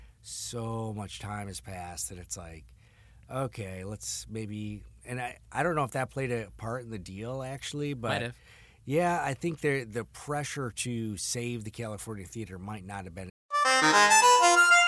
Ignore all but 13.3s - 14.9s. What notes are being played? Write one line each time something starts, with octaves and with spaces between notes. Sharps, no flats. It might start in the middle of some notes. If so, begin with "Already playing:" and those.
D5
C4
D#3
G#3
A5
B4
F4
F6
F5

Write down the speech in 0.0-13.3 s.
so much time has passed that it's like, okay, let's maybe. And I I don't know if that played a part in the deal actually, but. Yeah, I think the the pressure to save the California theater might not have been